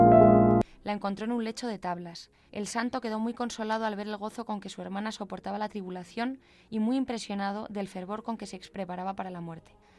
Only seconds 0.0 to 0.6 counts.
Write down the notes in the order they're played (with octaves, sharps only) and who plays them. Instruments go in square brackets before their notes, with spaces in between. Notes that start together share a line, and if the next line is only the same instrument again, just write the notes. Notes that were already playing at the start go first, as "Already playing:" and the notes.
Already playing: [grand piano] A#1 A#2 G#3 F5
E5
G#3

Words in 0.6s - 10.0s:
la encontró en un lecho de tablas. El santo quedó muy consolado al ver el gozo con que su hermana soportaba la tribulación y muy impresionado del fervor con que se preparaba para la muerte.